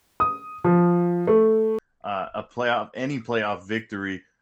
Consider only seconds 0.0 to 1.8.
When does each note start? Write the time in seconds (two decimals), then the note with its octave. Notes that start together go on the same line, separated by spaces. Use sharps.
0.20 D#6
0.64 F3
1.27 A3